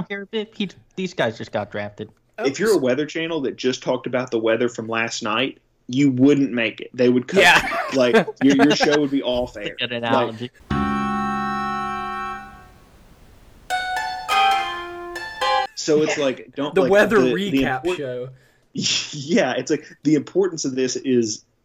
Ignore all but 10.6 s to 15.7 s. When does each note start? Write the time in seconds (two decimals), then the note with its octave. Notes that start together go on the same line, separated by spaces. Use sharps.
10.71 C#2 F#4 G5 E6
13.70 F#5
13.96 A5
14.29 A3 G#4 G5 D#6
14.51 F4
15.16 A5
15.41 G4 C5 D5 G#5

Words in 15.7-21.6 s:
so it's like don't the like, weather the- the recap import- show. yeah, it's like the importance of this is